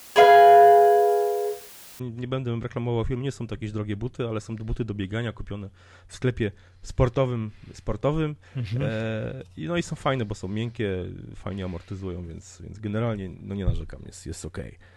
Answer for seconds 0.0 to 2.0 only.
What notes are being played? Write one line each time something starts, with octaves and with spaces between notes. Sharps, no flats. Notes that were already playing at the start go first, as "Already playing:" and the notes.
G#4 B4 F5